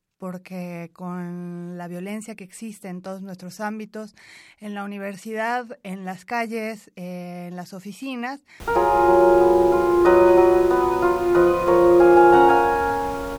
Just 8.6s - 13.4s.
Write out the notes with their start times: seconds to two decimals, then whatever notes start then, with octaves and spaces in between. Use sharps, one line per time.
8.68 A#4
8.75 F#3 F4 G#4
9.08 F#3
9.41 B3
9.72 F4
10.05 F#3 B4 D#5
10.37 F#3
10.71 B3
11.02 F4
11.35 F3 B4 D#5
11.67 F3 A#4 C#5
12.00 A#3 F5 G#5
12.17 F5 G#5
12.32 C#4 F#5 A#5
12.49 F5 G#5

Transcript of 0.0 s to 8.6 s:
porque con la violencia que existe en todos nuestros ámbitos, en la universidad, en las calles, eh, en las oficinas,